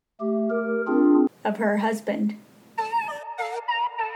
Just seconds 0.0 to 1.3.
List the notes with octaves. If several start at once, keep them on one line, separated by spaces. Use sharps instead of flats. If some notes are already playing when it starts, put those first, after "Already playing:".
A3 G4
A#4
C4 D4 F4 G#4